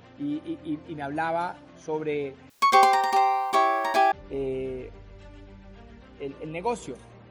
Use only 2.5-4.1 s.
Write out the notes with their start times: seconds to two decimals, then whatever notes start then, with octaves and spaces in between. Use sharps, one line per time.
2.62 C#6
2.72 G4 C5 C#6
2.83 C6
2.93 A#5
3.04 A#5
3.13 G4 C5
3.53 E4 G4 C#5
3.85 A#5
3.94 E4 G4 G#5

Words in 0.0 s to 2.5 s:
y, me hablaba sobre